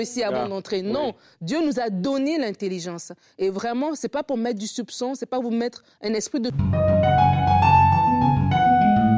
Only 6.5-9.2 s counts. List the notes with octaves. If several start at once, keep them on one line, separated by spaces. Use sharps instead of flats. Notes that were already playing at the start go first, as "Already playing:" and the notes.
Already playing: C#3
F#2
E3 D#5
F#2 D#5
C#3 F#5
F#2 G#5
E3 F#5
F#2 G#5
C#3 A5
F#2
E3 A5
B3
C#3 G#5
F#2
E3 F#5
B3
G#3
A2